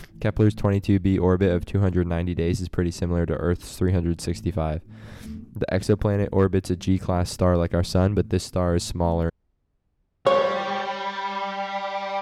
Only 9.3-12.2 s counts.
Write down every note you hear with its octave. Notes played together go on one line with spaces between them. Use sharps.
G3 C#5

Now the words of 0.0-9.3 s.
Kepler's 22b orbit of 290 days is pretty similar to Earth's 365. The exoplanet orbits a G class star like our Sun, but this star is smaller